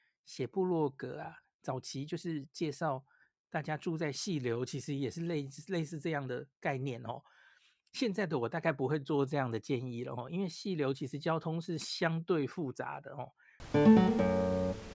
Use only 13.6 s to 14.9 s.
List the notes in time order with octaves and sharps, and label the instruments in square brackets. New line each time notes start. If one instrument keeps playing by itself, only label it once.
[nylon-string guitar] D3
A3
F#3
A#3
F#2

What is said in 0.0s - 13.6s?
写部落格啊，早期就是介绍大家住在细流，其实也是类类似这样的概念哦。现在的我大概不会做这样的建议了哦，因为细流其实交通是相对复杂的哦，